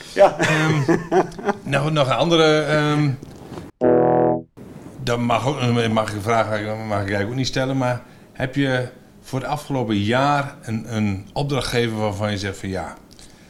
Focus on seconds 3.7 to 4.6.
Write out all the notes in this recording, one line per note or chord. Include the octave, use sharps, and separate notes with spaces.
E2 B2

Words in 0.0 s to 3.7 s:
Ja. Um, nou, nog een andere. Um,